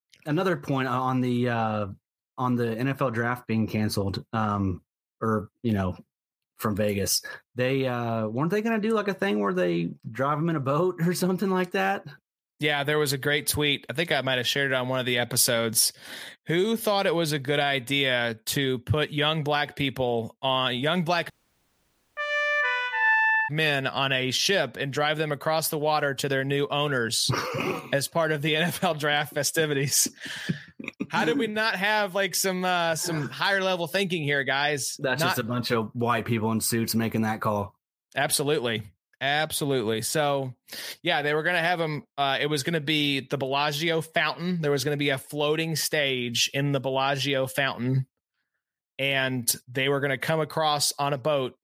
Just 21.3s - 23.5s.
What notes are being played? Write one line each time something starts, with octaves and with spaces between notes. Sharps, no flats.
D5
B4
A5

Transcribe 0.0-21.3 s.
Another point on the uh on the NFL draft being canceled, um, or you know, from Vegas. They uh weren't they gonna do like a thing where they drive them in a boat or something like that? Yeah, there was a great tweet. I think I might have shared it on one of the episodes. Who thought it was a good idea to put young black people on young black